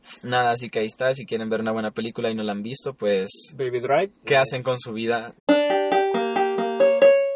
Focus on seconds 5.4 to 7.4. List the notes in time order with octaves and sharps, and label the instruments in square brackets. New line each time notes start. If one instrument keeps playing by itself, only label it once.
[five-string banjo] D4
G4
G4
A#3
G4
A#3
C#5
C#5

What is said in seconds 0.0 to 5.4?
nada, así que ahí está. Si quieren ver una buena película y no la han visto, pues, Baby Drive. ¿qué hacen con su vida?